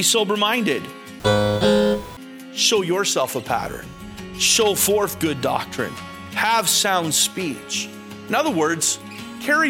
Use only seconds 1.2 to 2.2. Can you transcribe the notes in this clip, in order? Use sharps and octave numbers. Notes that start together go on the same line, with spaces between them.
G#2 B4
F3 G#3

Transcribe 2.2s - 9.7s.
Show yourself a pattern, show forth good doctrine, have sound speech. In other words, carry